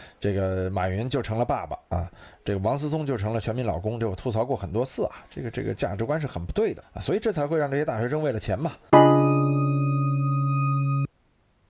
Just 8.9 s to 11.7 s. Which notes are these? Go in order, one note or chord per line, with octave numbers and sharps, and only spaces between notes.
C#3 D4 F4 G#4 D#5 G#5 B5 D#6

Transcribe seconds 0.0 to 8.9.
这个马云就成了爸爸啊，这个王思聪就成了全民老公。这我吐槽过很多次啊，这个这个价值观是很不对的啊，所以这才会让这些大学生为了钱嘛，